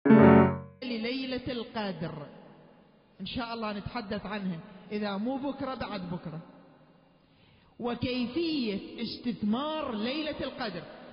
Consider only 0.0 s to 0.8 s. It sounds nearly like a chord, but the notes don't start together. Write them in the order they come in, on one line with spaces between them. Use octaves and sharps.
C#3 A3 G3 F#2 F#3